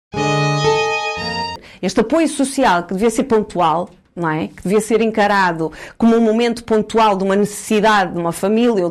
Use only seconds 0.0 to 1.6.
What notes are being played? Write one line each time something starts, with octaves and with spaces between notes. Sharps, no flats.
D3 G#3 D#5 G#5
A4
F2 A#3 A#5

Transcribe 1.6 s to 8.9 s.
este apoio social que devia ser pontual, não é? Que devia ser encarado como um momento pontual de uma necessidade de uma família ou